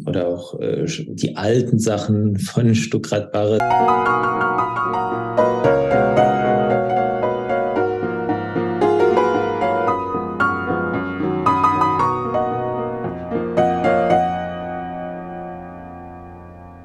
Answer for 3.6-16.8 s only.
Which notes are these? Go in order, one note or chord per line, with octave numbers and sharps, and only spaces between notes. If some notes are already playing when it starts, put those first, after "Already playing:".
Already playing: B2 F5 G#5
F#5 A#5
F#3 A#3
B5 D#6
B2 C#6 F6
C#6 F6
F#3 A#3
C#6 F6
A#2 B5 D#6
C#6 F6
F#3 A#3
F#5 A#5
A#2
F#3 A#3 B4 D#5
C#2 A#4 C#5
B2 G#3 B3 C#5 F5
C#2 D#5 F#5
B2 G#3 B3
B2 C#5 F5
F#5
A#3 C#5 F5
B2 B4 D#5
A#3 C#5 F5
G#2 F#4 A#4
F3 A#3
G#2
F3 A#3
G#2 F4 G#4
F#4 A#4
F#3 A#3
G#4 B4
G#2
F#3 A#3 C#5 F5
F#2 B5 D#6
F3 G#3 B3
F#2 C#6 F6
F3 G#3 B3
F#2
D#3 F#3
F#2 B5 D#6
B5 D#6
D#3 F#3
B5 D#6
B2 A#5 C#6
A#3
D#5 F#5
B2
A#3
F2
F3 A#3
F2 D#5 F#5
F3 A#3 C#5 F5
F2 D#5 F#5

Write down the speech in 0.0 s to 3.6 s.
oder auch äh, die alten Sachen von Stuckrad Barre,